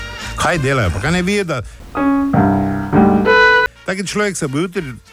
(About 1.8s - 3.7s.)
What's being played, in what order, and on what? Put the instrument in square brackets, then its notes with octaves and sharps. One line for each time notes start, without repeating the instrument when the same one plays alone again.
[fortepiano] C#4 D#6
C2 G2
D2 G#2 G3
[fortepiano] A4 [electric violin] B4